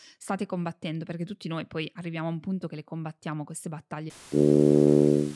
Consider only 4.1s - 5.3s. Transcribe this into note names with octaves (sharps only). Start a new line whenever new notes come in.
D2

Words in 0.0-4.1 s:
state combattendo, perché tutti noi poi arriviamo a un punto che le combattiamo queste battaglie